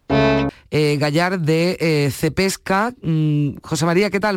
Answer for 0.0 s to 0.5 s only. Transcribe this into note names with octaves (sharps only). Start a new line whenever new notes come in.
C#2 C#3 A3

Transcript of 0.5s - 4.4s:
eh, Gallar de eh, Cepesca. Mm, José María, ¿qué tal?